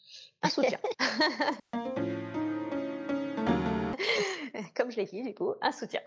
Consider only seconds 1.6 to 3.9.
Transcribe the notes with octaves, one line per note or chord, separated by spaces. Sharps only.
A#3
C4
A2 F3 C#4
D#4
C#4
C#4
A3
D#2 C#3 F#3 A#3
A3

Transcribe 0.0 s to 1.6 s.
Un soutien.